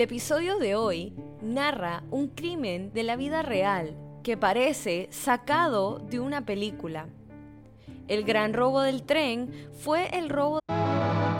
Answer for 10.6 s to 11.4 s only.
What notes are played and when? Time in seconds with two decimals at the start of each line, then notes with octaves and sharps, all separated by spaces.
10.69 G#2 E3 E4 G#4
10.85 C#4 E4
11.00 G#2 E3 B3 D4